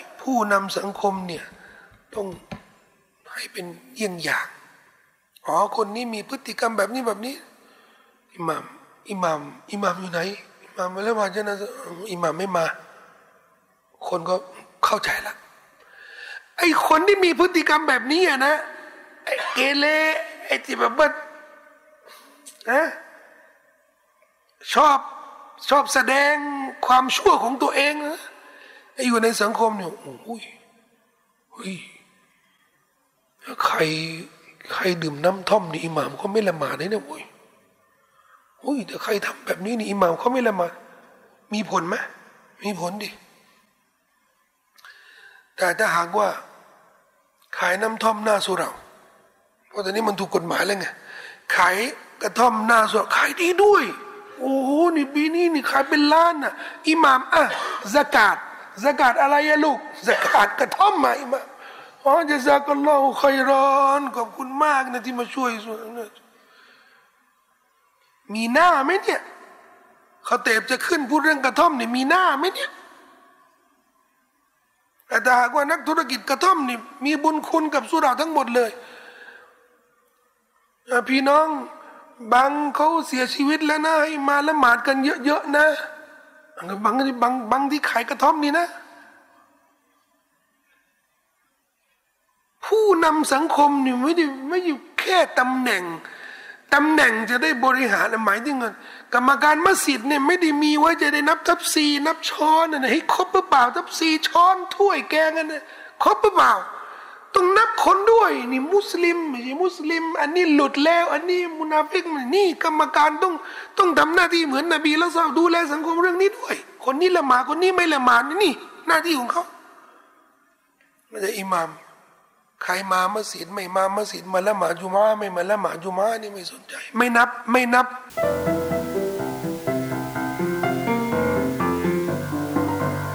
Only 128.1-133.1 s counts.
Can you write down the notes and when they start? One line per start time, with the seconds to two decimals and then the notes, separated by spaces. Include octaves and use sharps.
128.17 E5
128.22 F1 D5
128.46 E3 E5
128.70 E2 E5
128.95 G3
129.19 C2
129.43 E3
129.67 C3 E5
129.91 C2
130.15 C2
130.39 F3
130.63 C3 F5
130.87 A#3
131.12 F1
131.36 C3
131.60 F2 D6
131.84 F3
132.08 G1
132.32 D3
132.56 G2 C6
132.68 A#5
132.80 G1 C6